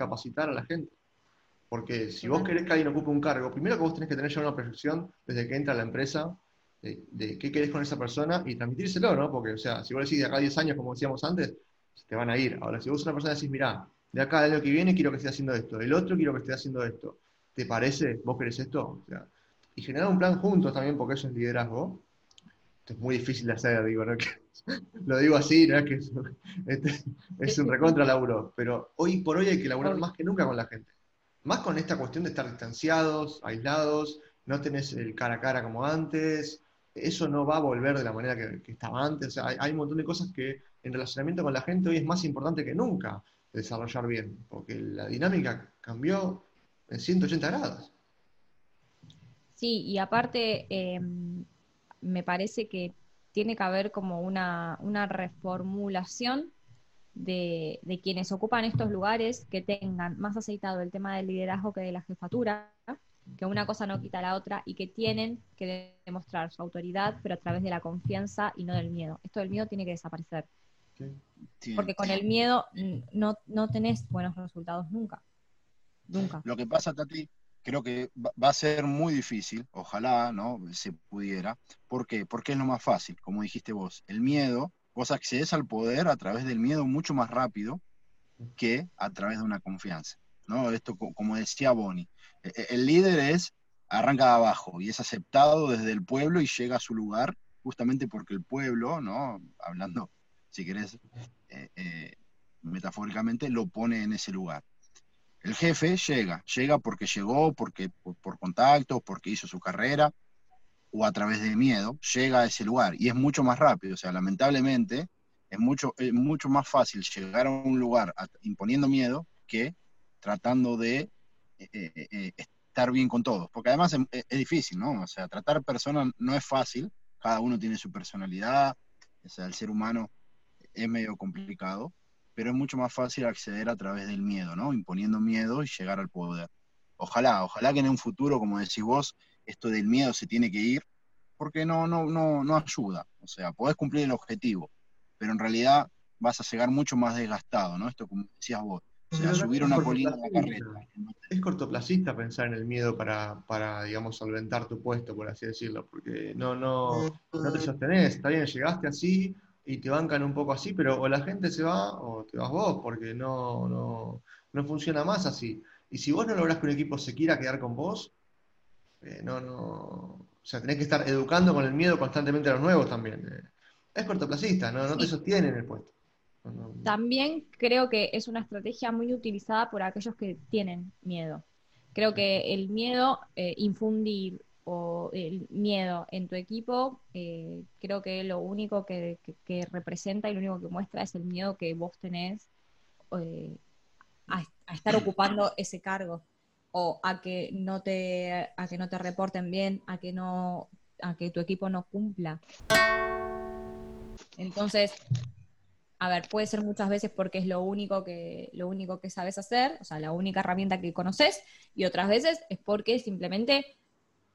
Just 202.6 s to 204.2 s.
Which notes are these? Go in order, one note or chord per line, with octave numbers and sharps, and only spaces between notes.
A3 F#4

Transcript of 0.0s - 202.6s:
capacitar a la gente. Porque si vos querés que alguien ocupe un cargo, primero que vos tenés que tener ya una proyección desde que entra la empresa de, qué querés con esa persona y transmitírselo, ¿no? Porque, o sea, si vos decís de acá a 10 años, como decíamos antes, te van a ir. Ahora, si vos una persona decís, mirá, de acá al año que viene quiero que esté haciendo esto, el otro quiero que esté haciendo esto, ¿te parece? ¿Vos querés esto? O sea, y generar un plan juntos también, porque eso es liderazgo. Esto es muy difícil de hacer, digo, ¿no? lo digo así, ¿no? Es que es, este, es un recontra laburo, pero hoy por hoy hay que laburar más que nunca con la gente. Más con esta cuestión de estar distanciados, aislados, no tenés el cara a cara como antes, eso no va a volver de la manera que, estaba antes. O sea, hay, un montón de cosas que en relacionamiento con la gente hoy es más importante que nunca desarrollar bien, porque la dinámica cambió en 180 grados. Sí, y aparte em, me parece que tiene que haber como una, reformulación de, de, quienes ocupan estos lugares que tengan más aceitado el tema del liderazgo que de la jefatura, que una cosa no quita la otra y que tienen que demostrar su autoridad, pero a través de la confianza y no del miedo. Esto del miedo tiene que desaparecer. Porque con el miedo no, no tenés buenos resultados nunca. Nunca. Lo que pasa, Tati, creo que va a ser muy difícil, ojalá, ¿no? Se pudiera. ¿Por qué? Porque es lo más fácil, como dijiste vos. El miedo, vos accedes al poder a través del miedo mucho más rápido que a través de una confianza. ¿no? Esto, como decía Boni, e, e, el líder es, arranca de abajo y es aceptado desde el pueblo y llega a su lugar justamente porque el pueblo, ¿no? Hablando, si querés, eh, eh, metafóricamente, lo pone en ese lugar. El jefe llega, llega porque llegó, porque por, por contactos, porque hizo su carrera, o a través de miedo, llega a ese lugar. Y es mucho más rápido, o sea, lamentablemente, es mucho, es mucho más fácil llegar a un lugar imponiendo miedo que tratando de eh, eh, eh, estar bien con todos, porque además es, difícil, ¿no? O sea, tratar personas no es fácil, cada uno tiene su personalidad, o sea, el ser humano es medio complicado, pero es mucho más fácil acceder a través del miedo, ¿no? Imponiendo miedo y llegar al poder. Ojalá, ojalá que en un futuro, como decís vos, esto del miedo se tiene que ir, porque no, no, no, no ayuda. O sea, podés cumplir el objetivo, pero en realidad vas a llegar mucho más desgastado, ¿no? Esto como decías vos, o sea, subir una colina en la carrera. Es cortoplacista pensar en el miedo para, para, digamos, solventar tu puesto, por así decirlo, porque no, no, no te sostenés, está bien, llegaste así y te bancan un poco así, pero o la gente se va o te vas vos, porque no, no, no funciona más así. Y si vos no lográs que un equipo se quiera quedar con vos, eh, no, no, o sea, tenés que estar educando con el miedo constantemente a los nuevos también. Eh. Es cortoplacista, no, no te sostiene en el puesto. También creo que es una estrategia muy utilizada por aquellos que tienen miedo. Creo que el miedo, eh, infundir el miedo en tu equipo, eh, creo que lo único que, representa y lo único que muestra es el miedo que vos tenés eh, a, estar ocupando ese cargo o a que no te a que no te reporten bien, a que no a que tu equipo no cumpla.